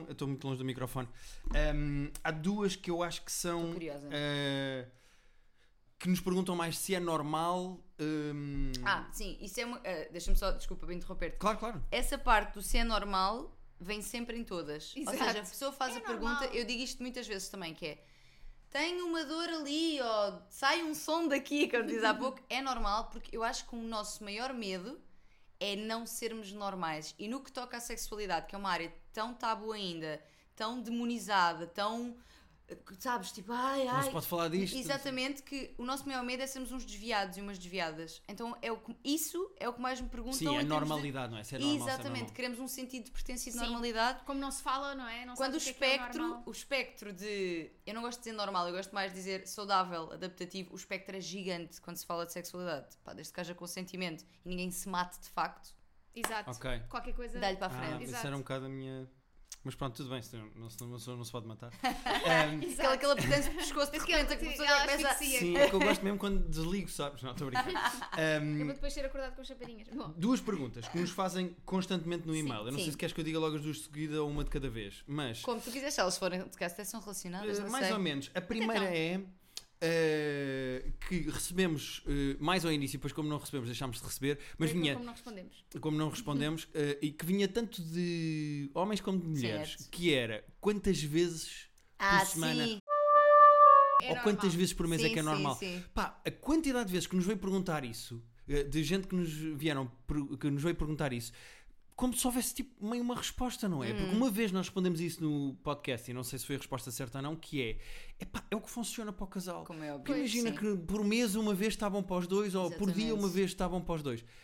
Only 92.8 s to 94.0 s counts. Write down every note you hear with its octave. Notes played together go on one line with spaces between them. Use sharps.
D5
D5
D5
C#5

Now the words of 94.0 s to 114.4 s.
É ou quantas normal. vezes por mês é Sim, que é normal. sim. Pá, a quantidade de vezes que nos veio perguntar isso, de gente que nos vieram, que nos veio perguntar isso, como se houvesse tipo meio uma resposta, não é? Hum. Porque uma vez nós respondemos isso no podcast e não sei se foi a resposta certa ou não, que é, epá, é o que funciona para o casal. Como é óbvio. Porque imagina sim. que por mês uma vez está bom para os dois, ou por dia Exatamente. uma vez está bom para os dois.